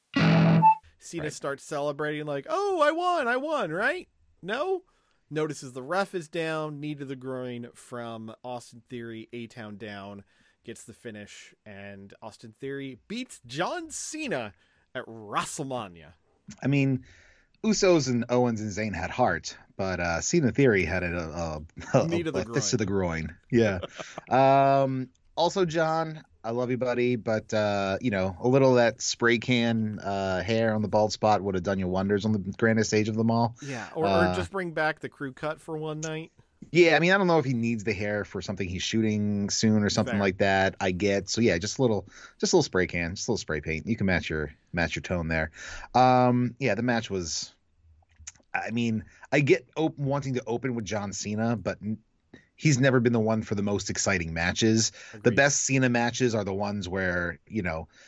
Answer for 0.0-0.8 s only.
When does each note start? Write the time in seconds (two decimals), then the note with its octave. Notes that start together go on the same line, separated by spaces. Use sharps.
0.16 E3 G#3 C#4
0.61 A5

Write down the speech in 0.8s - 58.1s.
Cena Right. starts celebrating, like, oh, I won, I won, right? No? Notices the ref is down, knee to the groin from Austin Theory, A Town down gets the finish, and Austin Theory beats John Cena at WrestleMania. I mean, Usos and Owens and Zayn had heart, but uh, Cena Theory had a, a, a, Knee to the a fist to the groin. Yeah. um, also, John, I love you, buddy, but uh, you know, a little of that spray can uh, hair on the bald spot would have done you wonders on the grandest stage of them all. Yeah, or, Uh, or just bring back the crew cut for one night. Yeah, I mean, I don't know if he needs the hair for something he's shooting soon or something Fair. like that. I get so yeah, just a little, just a little spray can, just a little spray paint. You can match your match your tone there. Um, yeah, the match was. I mean, I get op- wanting to open with John Cena, but he's never been the one for the most exciting matches. The best Cena matches are the ones where you know